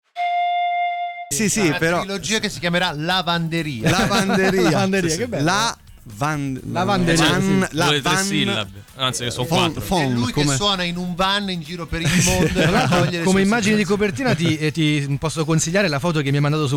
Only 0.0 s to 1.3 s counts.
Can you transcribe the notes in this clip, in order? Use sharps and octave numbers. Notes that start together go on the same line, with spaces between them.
F5